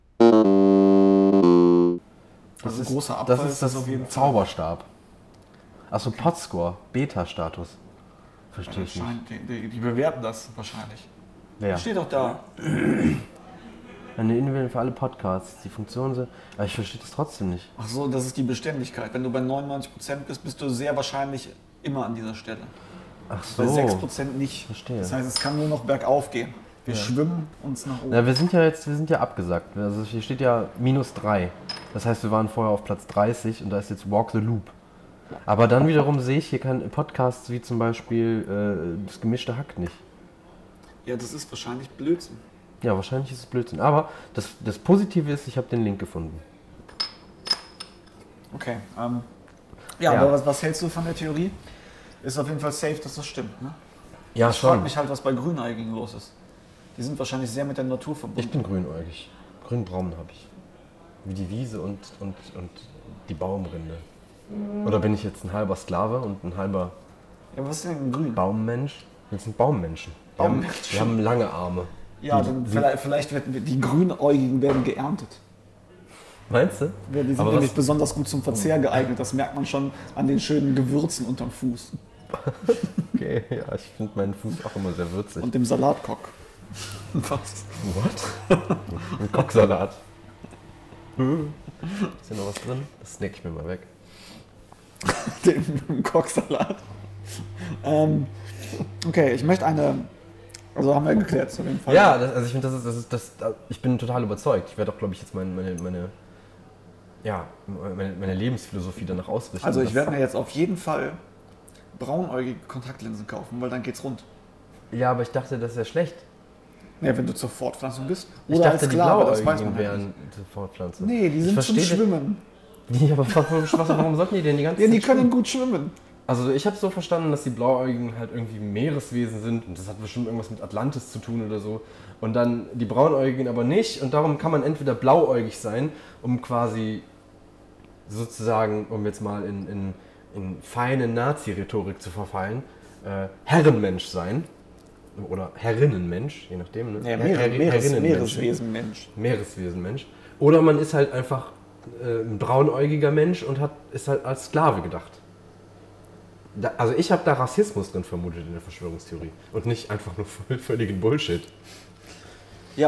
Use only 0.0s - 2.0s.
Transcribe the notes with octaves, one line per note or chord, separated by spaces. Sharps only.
A#2
A2
G2
G2
F2